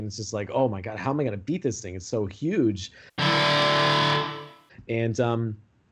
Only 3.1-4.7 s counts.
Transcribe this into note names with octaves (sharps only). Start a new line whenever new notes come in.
D3 E4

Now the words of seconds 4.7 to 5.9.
And, um,